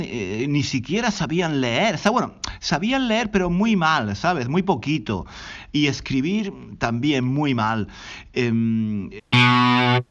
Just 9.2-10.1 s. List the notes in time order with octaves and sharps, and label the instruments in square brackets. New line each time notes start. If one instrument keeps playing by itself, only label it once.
[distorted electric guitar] B2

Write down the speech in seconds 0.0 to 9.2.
eh, ni siquiera sabían leer. O sea, bueno, sabían leer pero muy mal, ¿sabes? Muy poquito. Y escribir también muy mal. Em,